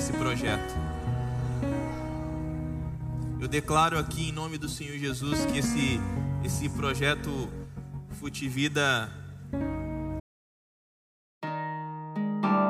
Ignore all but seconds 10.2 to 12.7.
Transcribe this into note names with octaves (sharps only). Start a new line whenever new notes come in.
D#3 D#4
G#3
D2 G3 E4 A5 D6 F6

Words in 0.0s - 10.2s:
esse projeto. Eu declaro aqui em nome do Senhor Jesus que esse, esse projeto Futivida